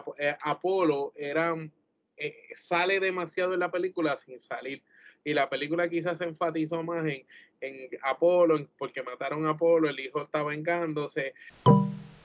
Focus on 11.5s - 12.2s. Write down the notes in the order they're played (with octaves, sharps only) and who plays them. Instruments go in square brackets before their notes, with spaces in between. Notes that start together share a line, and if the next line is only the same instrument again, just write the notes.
[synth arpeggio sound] C3 D#3 G3 B5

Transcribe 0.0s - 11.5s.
eh, Apolo era, sale demasiado en la película sin salir. Y la película quizás se enfatizó más en, en Apolo, porque mataron a Apolo, el hijo está vengándose,